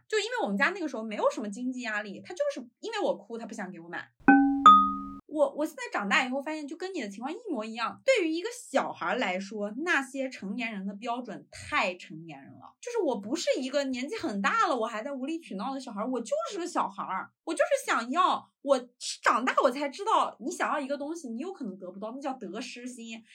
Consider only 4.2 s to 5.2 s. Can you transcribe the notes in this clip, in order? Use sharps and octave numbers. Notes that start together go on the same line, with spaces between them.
C#4
D#6